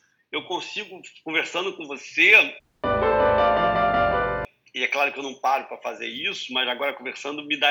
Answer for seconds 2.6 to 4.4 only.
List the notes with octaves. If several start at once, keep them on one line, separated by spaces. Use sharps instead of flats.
A1 B4 D5
A4 C5
A1 B4 D5
D5 F5
F3 D5 F5
D5 F5
A1 D5 F5
B4 D5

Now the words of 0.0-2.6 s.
eu consigo, conversando com você,